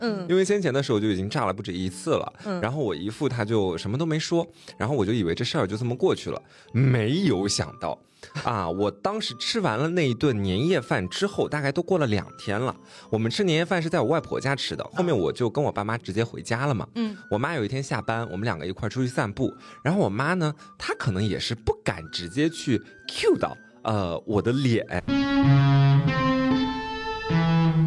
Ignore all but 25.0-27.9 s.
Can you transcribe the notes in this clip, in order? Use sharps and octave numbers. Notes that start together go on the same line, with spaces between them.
C#4
C#3
C4
A4
E3